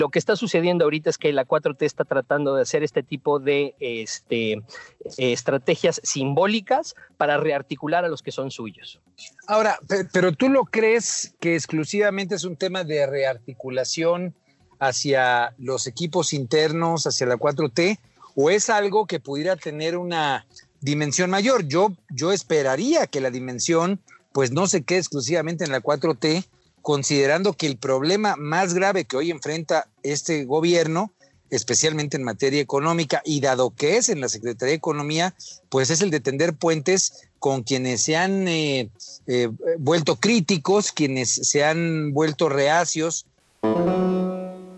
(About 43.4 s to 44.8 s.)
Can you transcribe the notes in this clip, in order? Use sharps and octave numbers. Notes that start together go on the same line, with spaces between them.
A2
F3
F#3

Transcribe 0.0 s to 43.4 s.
lo que está sucediendo ahorita es que la 4T está tratando de hacer este tipo de este, estrategias simbólicas para rearticular a los que son suyos. Ahora, pero tú lo crees que exclusivamente es un tema de rearticulación hacia los equipos internos, hacia la 4T, o es algo que pudiera tener una dimensión mayor? Yo, yo esperaría que la dimensión pues no se quede exclusivamente en la 4T, considerando que el problema más grave que hoy enfrenta este gobierno especialmente en materia económica, y dado que es en la Secretaría de Economía, pues es el de tender puentes con quienes se han eh, eh, vuelto críticos, quienes se han vuelto reacios